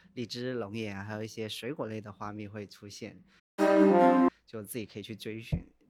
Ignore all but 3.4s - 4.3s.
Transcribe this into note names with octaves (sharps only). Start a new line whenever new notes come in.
G3 D#4
D4
F3
C4